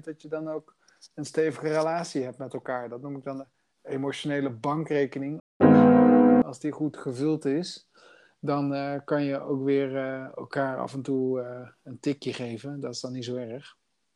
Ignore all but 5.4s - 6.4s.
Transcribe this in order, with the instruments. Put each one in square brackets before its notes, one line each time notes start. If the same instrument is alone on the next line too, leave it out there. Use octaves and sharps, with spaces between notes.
[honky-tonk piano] G2 D#3 G#3 C4 [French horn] B3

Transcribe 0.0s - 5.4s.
dat je dan ook een stevige relatie hebt met elkaar. Dat noem ik dan de emotionele bankrekening.